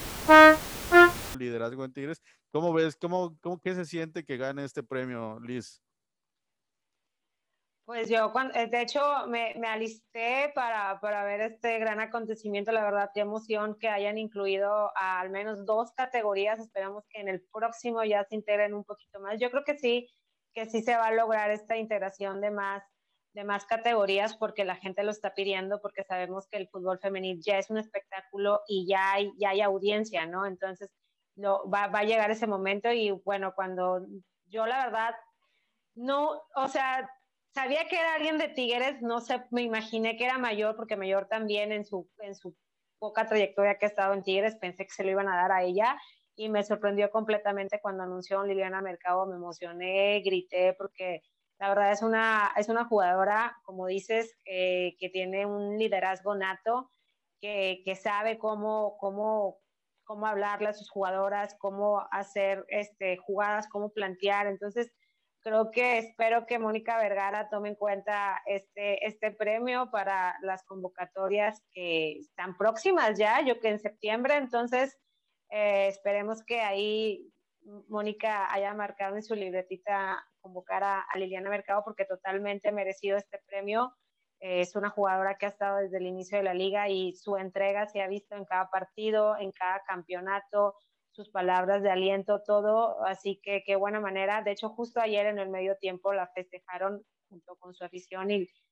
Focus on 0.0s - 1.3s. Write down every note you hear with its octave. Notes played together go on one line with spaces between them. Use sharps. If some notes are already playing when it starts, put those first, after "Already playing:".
D#4
F4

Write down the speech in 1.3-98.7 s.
liderazgo en Tigres, ¿cómo ves? ¿Cómo, cómo qué se siente que gane este premio, Liz? Pues yo, eh, de hecho, me, me alisté para, para, ver este gran acontecimiento. La verdad, qué emoción que hayan incluido a al menos dos categorías. Esperamos que en el próximo ya se integren un poquito más. Yo creo que sí, que sí se va a lograr esta integración de más, de más categorías porque la gente lo está pidiendo, porque sabemos que el fútbol femenil ya es un espectáculo y ya hay, ya hay audiencia, ¿no? Entonces, no, va, va a llegar ese momento y bueno, cuando yo la verdad, no, o sea, sabía que era alguien de Tigres, no sé, me imaginé que era mayor, porque mayor también en su, en su poca trayectoria que ha estado en Tigres, pensé que se lo iban a dar a ella y me sorprendió completamente cuando anunció Liliana Mercado, me emocioné, grité porque la verdad es una, es una jugadora, como dices, que tiene un liderazgo nato, que, que sabe cómo, cómo, cómo hablarle a sus jugadoras, cómo hacer este, jugadas, cómo plantear. Entonces, creo que espero que Mónica Vergara tome en cuenta este, este premio para las convocatorias que están próximas ya, yo que en septiembre, entonces Eh, esperemos que ahí Mónica haya marcado en su libretita convocar a, Liliana Mercado porque totalmente merecido este premio. Eh, es una jugadora que ha estado desde el inicio de la liga y su entrega se ha visto en cada partido, en cada campeonato, sus palabras de aliento, todo. Así que qué buena manera. De hecho, justo ayer en el medio tiempo la festejaron junto con su afición y,